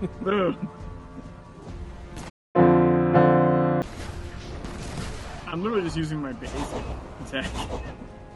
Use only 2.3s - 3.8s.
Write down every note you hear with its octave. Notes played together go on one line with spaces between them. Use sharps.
F2 D3 F3 C4 F4
F2 D3 F3 C4 F4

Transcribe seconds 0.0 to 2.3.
boom.